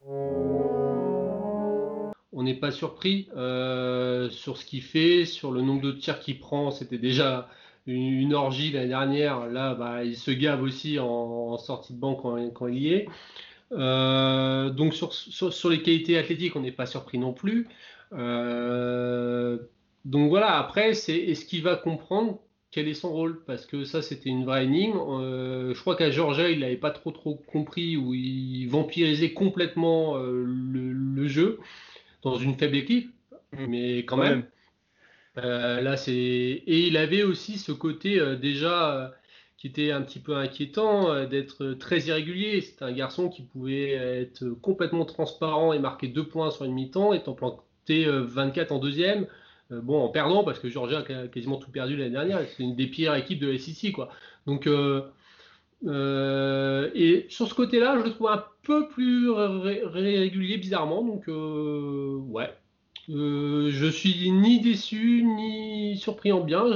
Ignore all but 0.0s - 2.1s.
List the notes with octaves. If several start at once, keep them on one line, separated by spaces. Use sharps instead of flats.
C#3
F2
C#3
B3
C#3
F#3
D2
G#3
G#3
D4
D3
G#3